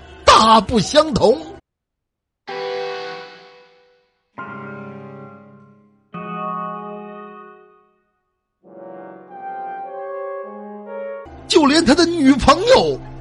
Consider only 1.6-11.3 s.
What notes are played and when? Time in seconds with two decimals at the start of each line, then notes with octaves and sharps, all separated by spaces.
2.48 E3 F#4 G4 B4
4.38 G#2 C#3 G3 C6 F6
6.14 F3 G#3 F#4 D#5
8.64 C#2 G2 A#2 E3 F#3
9.29 B1 C3 F3 G5
9.85 G4 C5 C#5
10.44 G#3
10.85 A4 A#4 C#5